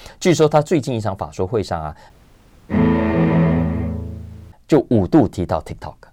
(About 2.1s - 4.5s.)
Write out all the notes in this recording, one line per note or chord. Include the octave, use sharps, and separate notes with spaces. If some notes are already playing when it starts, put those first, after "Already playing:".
E2 A2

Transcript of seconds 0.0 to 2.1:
据说他最近一场法说会上啊，